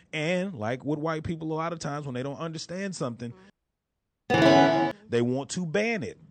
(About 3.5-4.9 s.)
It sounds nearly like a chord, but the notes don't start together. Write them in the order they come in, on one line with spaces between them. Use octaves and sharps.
B3 E3 D3 E4 C#4